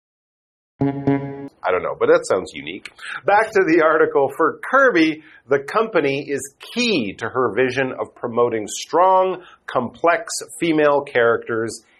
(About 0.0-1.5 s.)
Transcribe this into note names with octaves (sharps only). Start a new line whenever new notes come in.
C#3
C#3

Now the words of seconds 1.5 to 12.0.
I don't know, but that sounds unique. Back to the article. For Kirby, the company is key to her vision of promoting strong, complex female characters